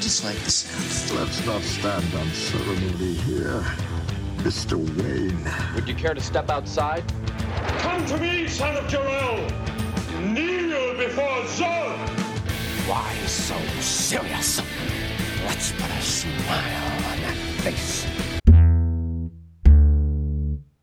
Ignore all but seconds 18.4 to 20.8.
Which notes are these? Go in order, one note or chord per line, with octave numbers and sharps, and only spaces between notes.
E2
D2